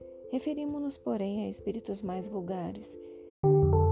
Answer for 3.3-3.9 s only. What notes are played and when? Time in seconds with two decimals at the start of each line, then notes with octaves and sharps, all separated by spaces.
3.43 D3 G4
3.63 F2
3.73 A4